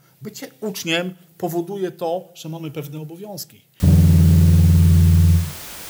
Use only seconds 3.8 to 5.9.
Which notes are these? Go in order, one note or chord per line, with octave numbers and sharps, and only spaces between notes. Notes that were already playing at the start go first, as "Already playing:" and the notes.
F2 D3 E3 F#3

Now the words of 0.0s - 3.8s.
Bycie uczniem powoduje to, że mamy pewne obowiązki.